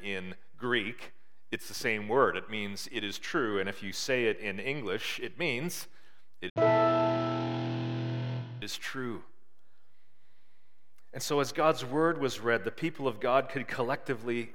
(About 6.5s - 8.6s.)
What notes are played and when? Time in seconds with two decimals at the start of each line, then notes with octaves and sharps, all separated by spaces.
6.58 B2 E4 G#4 A4 E5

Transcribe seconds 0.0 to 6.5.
in Greek, it's the same word. It means it is true. And if you say it in English, it means it